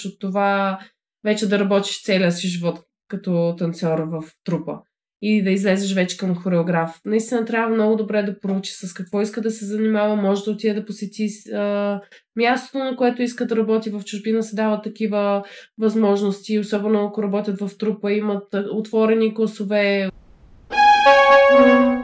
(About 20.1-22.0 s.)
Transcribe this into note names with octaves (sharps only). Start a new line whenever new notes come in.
G5 G#5
C#5
B3 C4